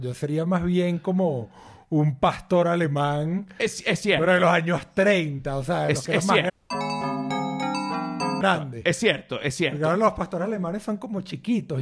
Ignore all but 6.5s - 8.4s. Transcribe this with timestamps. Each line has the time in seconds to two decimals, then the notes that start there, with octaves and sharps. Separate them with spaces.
6.70 D#3 G#3 B3 B5
6.81 G#5
6.90 B5
7.01 D3 G#3 C4
7.30 D#3 G3 C4 G#5
7.60 G3 D4 G#5
7.75 B5
7.90 F3 B3 D4
8.20 D#3 G3 C4 B5